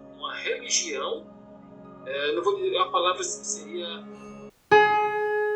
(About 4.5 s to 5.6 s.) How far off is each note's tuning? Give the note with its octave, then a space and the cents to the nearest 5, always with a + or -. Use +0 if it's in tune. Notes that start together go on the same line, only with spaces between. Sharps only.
G#4 +25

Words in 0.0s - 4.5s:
uma religião, é, não vou dizer, a palavra seria,